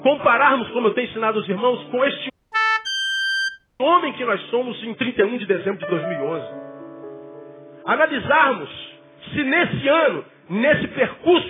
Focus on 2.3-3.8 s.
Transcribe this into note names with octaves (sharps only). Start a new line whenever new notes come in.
A4
G6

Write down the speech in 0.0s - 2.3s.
compararmos, como eu tenho ensinado os irmãos, com este